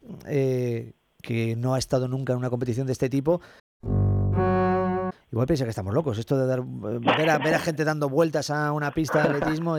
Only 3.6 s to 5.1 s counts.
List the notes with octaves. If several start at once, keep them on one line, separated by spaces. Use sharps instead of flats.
G1
F#3